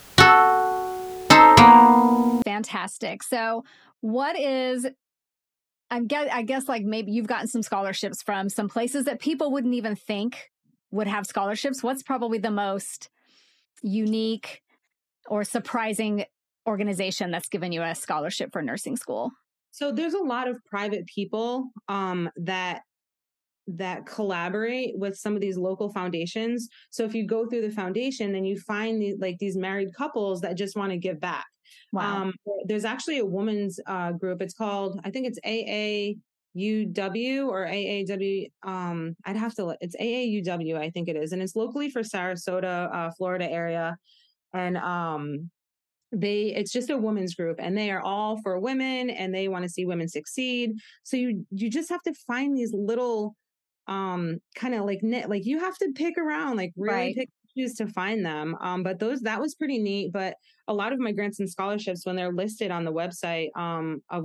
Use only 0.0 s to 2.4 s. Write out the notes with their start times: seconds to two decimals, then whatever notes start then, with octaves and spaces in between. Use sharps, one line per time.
0.18 F#4 A4
1.30 D#4 A4 C5
1.57 A#3 B3